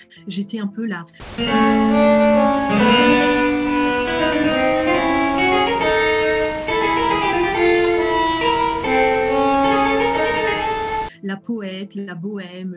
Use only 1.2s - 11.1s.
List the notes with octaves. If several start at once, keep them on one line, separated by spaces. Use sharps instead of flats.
A#3
A3 C#4
D4
C#4
G#3
A3 B3
A#3
D4
D4
D4
B3
E4
D#4
D4
D#4
C4
F4
C#4 E4
F#4
G#4
A#4
D#4 A4
E4 A4
G#4
A#4
G#4
G4
F4
G4
F4 A4
E4
A#4
C4 A4
C#4
A4
G#4
A4
A#4
D#4 A4
A#4
A4
G#4
A4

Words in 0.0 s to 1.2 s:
j'étais un peu la,